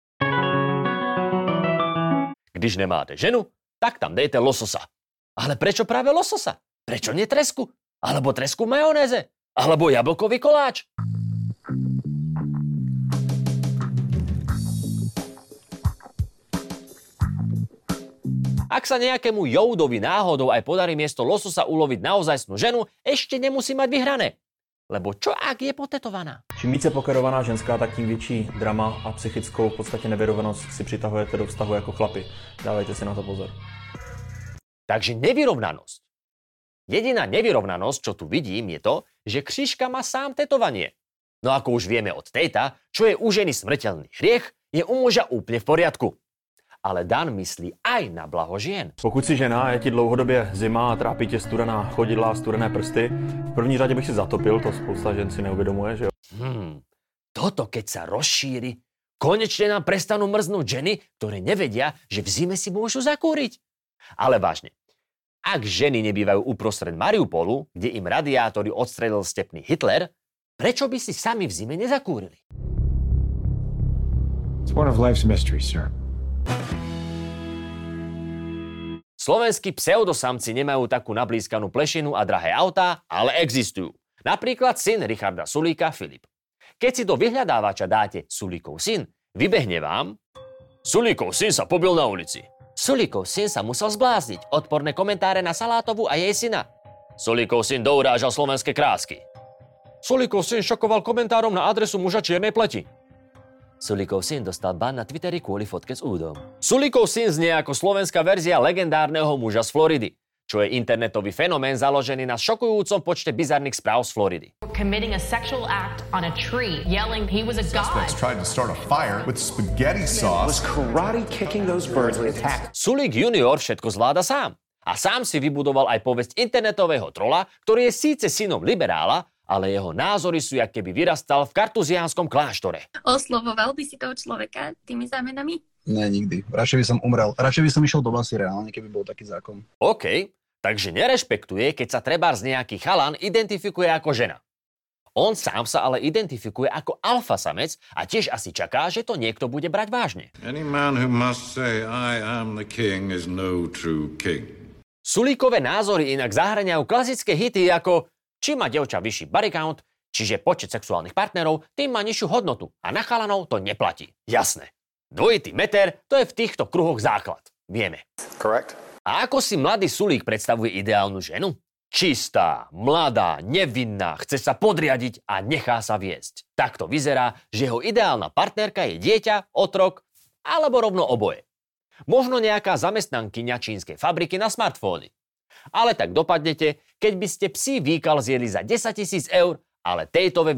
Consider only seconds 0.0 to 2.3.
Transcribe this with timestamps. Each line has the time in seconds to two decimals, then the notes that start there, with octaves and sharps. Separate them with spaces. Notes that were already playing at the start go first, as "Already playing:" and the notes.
0.21 C#3 C#5
0.32 B4
0.37 F#3
0.43 C#5
0.53 C#3
0.69 F#3
0.85 B3 C#5
1.01 B3
1.17 F#3
1.32 F#3
1.48 E3 D5
1.64 E3 E5
1.79 E3 D6
1.96 E3
2.11 C#4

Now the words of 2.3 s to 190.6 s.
Když nemáte ženu, tak tam dejte lososa. Ale prečo práve lososa? Prečo nie tresku? Alebo tresku majonéze? Alebo jablkový koláč? Ak sa nejakému joudovi náhodou aj podarí miesto lososa uloviť naozajstnú ženu, ešte nemusí mať vyhrané. Lebo čo ak je potetovaná? Čím více pokerovaná ženská, tak tím větší drama a psychickou v podstatě nevyrovenost si přitahujete do vztahu jako chlapi. Dávajte si na to pozor. Takže nevyrovnanosť. Jediná nevyrovnanosť, čo tu vidím, je to, že Křiška má sám tetovanie. No ako už vieme od tejta, čo je u ženy smrteľný hriech, je u muža úplne v poriadku. Ale Dan myslí aj na blaho žien. Pokud si žena, je ti dlouhodobě zima a trápí tě studená chodidla a studené prsty, v první řadě bych si zatopil, to spousta žen si neuvědomuje, že jo. Hmm, toto keď sa rozšíri, konečne nám prestanú mrznúť ženy, ktoré nevedia, že v zime si môžu zakúriť. Ale vážne, ak ženy nebývajú uprostred Mariupolu, kde im radiátory odstrelil stepný Hitler, prečo by si sami v zime nezakúrili? It's one of life's mysteries, sir. Slovenskí pseudosamci nemajú takú nablískanú plešinu a drahé autá, ale existujú. Napríklad syn Richarda Sulíka, Filip. Keď si do vyhľadávača dáte Sulíkov syn, vybehne vám Sulíkov syn sa pobil na ulici. Sulíkov syn sa musel zblázniť. Odporné komentáre na Salátovu a jej syna. Sulíkov syn dourážal slovenské krásky. Sulíkov syn šokoval komentárom na adresu muža čiernej pleti. Sulíkov syn dostal ban na Twitteri kvôli fotke s údom. Sulíkov syn znie ako slovenská verzia legendárneho muža z Floridy, čo je internetový fenomén založený na šokujúcom počte bizarných správ z Floridy. committing a sexual act on a tree, yelling he was a god. Suspects tried to start a fire with spaghetti sauce. Was karate kicking those birds with attack. Sulík junior všetko zvláda sám. A sám si vybudoval aj povesť internetového trola, ktorý je síce synom liberála, ale jeho názory sú, jak keby vyrastal v kartuziánskom kláštore. Oslovoval by si toho človeka tými zámenami? Ne, nikdy. Radšej by som umrel. Radšej by som išiel do basy reálne, keby bol taký zákon. OK, takže nerešpektuje, keď sa trebárs nejaký chalan identifikuje ako žena. On sám sa ale identifikuje ako alfa samec a tiež asi čaká, že to niekto bude brať vážne. Any man who must say, I am the king, is no true king. Sulíkové názory inak zahraňajú klasické hity ako čím má devča vyšší body count, čiže počet sexuálnych partnerov, tým má nižšiu hodnotu a na chalanov to neplatí. Jasné. Dvojitý meter, to je v týchto kruhoch základ. Vieme. Correct. A ako si mladý Sulík predstavuje ideálnu ženu? Čistá, mladá, nevinná, chce sa podriadiť a nechá sa viesť. Takto vyzerá, že jeho ideálna partnerka je dieťa, otrok alebo rovno oboje. Možno nejaká zamestnankyňa čínskej fabriky na smartfóny. Ale tak dopadnete, keď by ste psí výkal zjedli za 10 tisíc eur, ale tejtové